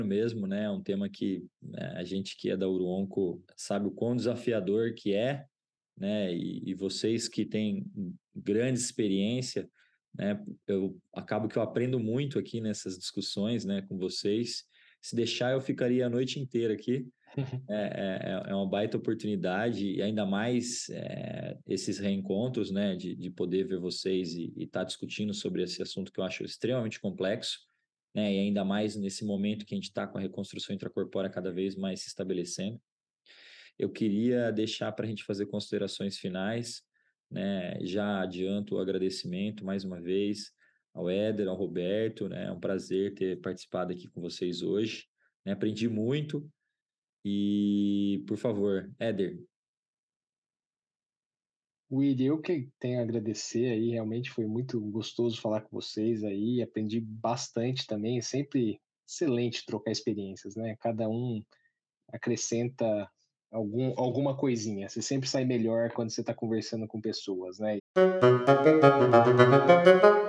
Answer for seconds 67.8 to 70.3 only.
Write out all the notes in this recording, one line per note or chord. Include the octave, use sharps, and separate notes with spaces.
F#3
B2
C#3
D#3
C#3
B2
A#2
B2
B2
C#3
F3
F#3
G#3